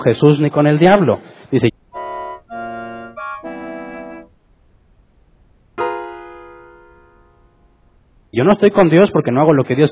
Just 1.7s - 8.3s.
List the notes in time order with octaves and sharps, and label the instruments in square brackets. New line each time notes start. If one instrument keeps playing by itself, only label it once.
[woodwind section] A2 F#4 D#5 F5 B5
F#2 A#2 A#3 F5 F6
D#5 G#5 C#6 D6 F6
E3 G3 B3 C4 E4
[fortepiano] F4 G#4 B4 A#5